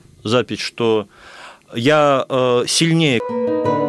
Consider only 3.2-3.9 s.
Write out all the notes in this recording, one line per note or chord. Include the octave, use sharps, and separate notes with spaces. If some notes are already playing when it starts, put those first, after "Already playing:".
Already playing: B4
A#3
D#4
D3 B4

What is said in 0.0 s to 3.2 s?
запись, что я э, сильнее